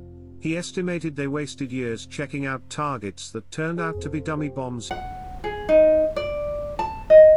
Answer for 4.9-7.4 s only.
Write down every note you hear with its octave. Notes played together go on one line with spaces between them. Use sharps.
F#5
G#4
D#4
D5
A5
D#5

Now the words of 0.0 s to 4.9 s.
He estimated they wasted years checking out targets that turned out to be dummy bombs